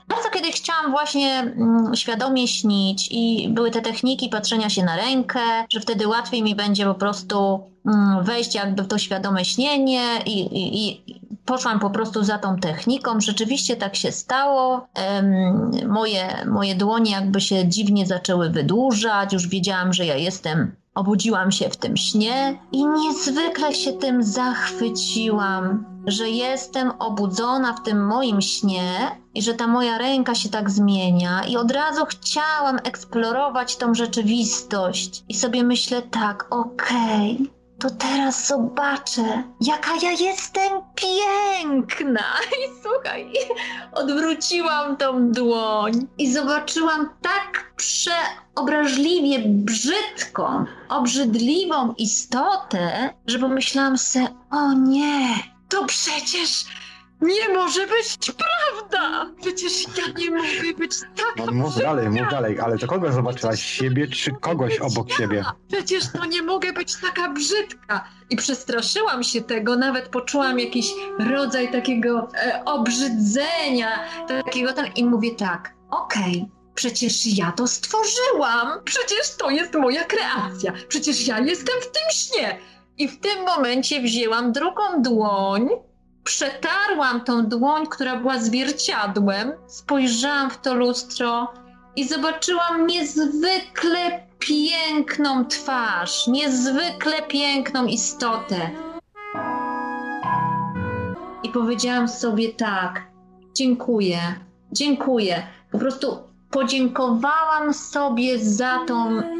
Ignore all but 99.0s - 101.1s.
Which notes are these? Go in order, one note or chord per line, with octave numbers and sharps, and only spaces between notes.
G#4
B3 C#4 D#4 G#5
C2 E3 B5
F#2 A2 B4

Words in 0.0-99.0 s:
Bardzo kiedy chciałam właśnie mm, świadomie śnić i były te techniki patrzenia się na rękę, że wtedy łatwiej mi będzie po prostu mm, wejść jakby w to świadome śnienie i, i, i poszłam po prostu za tą techniką. Rzeczywiście tak się stało. Moje, moje dłonie jakby się dziwnie zaczęły wydłużać, już wiedziałam, że ja jestem Obudziłam się w tym śnie i niezwykle się tym zachwyciłam, że jestem obudzona w tym moim śnie i że ta moja ręka się tak zmienia, i od razu chciałam eksplorować tą rzeczywistość. I sobie myślę tak, okej. To teraz zobaczę, jaka ja jestem piękna. I słuchaj, odwróciłam tą dłoń i zobaczyłam tak przeobraźliwie brzydką, obrzydliwą istotę, że pomyślałam se, o nie, to przecież nie może być prawda! Przecież ja nie mogę być taka No, mów dalej, mów dalej, ale to kogo zobaczyłaś? Siebie czy kogoś obok siebie? Przecież to nie mogę być taka brzydka. I przestraszyłam się tego, nawet poczułam jakiś rodzaj takiego e, obrzydzenia, takiego tam i mówię tak, okej. Przecież ja to stworzyłam! Przecież to jest moja kreacja! Przecież ja jestem w tym śnie! I w tym momencie wzięłam drugą dłoń, przetarłam tą dłoń, która była zwierciadłem, spojrzałam w to lustro i zobaczyłam niezwykle piękną twarz, niezwykle piękną istotę.